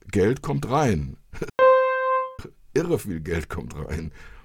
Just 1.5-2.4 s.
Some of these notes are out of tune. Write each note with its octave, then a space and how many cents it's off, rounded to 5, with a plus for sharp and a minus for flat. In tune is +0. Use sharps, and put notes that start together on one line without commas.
C5 -10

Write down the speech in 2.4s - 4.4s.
Irre viel Geld kommt rein.